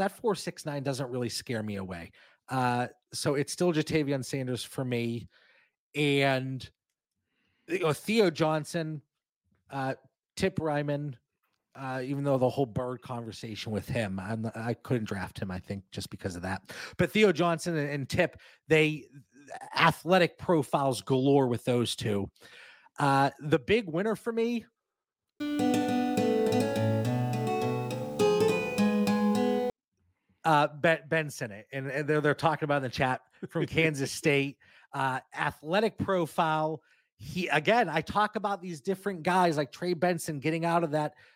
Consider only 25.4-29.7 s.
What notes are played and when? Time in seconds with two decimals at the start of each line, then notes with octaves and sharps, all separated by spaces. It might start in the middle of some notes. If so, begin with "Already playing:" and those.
Already playing: D4
25.59 B3
25.74 D4
25.88 B3
26.17 A3 B3
26.46 A2
26.52 B3
26.60 C#4
26.76 A2
27.05 B2 D4
27.33 A3
27.47 F#4
27.61 B2
27.91 D2
28.19 F3 G#4
28.40 A4
28.48 D2 B4
28.78 G#3
29.07 G#3
29.35 B3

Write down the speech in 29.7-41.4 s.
uh, Ben, ben Sinnott, and, and they're they're talking about in the chat from Kansas State. Uh, athletic profile. He again, I talk about these different guys like Trey Benson getting out of that